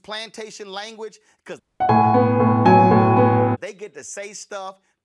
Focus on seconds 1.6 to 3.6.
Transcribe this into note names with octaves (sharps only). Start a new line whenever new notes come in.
F#5
A2 G#5
B3
A2
F#3 G#5
A2
B3